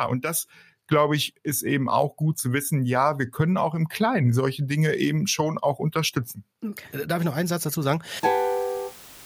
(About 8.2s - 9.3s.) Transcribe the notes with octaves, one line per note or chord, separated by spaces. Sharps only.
G4 B4 F#5 G#5 A5